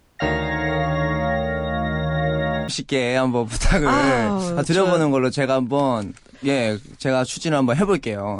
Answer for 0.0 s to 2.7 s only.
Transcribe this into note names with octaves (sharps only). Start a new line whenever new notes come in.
D2 D#3 C#5 F5 A#6